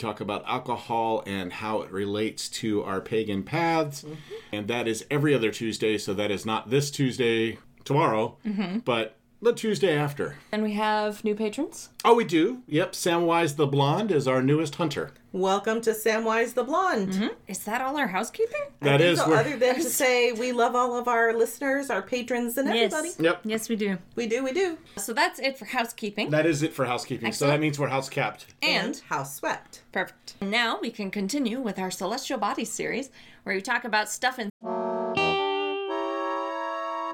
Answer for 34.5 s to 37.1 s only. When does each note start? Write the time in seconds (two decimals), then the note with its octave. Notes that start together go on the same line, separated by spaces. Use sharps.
34.63 F#3 A3 A#3
35.17 E2 E3 D#4 G4
35.38 D4
35.89 E4 C#5 A#5